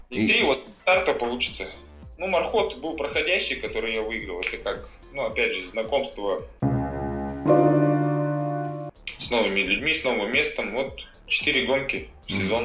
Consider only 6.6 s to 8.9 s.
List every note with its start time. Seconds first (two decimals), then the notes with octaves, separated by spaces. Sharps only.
6.62 C#2
7.45 D3 D#4 F4 F#4 D5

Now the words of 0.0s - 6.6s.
И, и... три вот старта получится. Ну, Мархот был проходящий, который я выиграл. Это как, ну, опять же, знакомство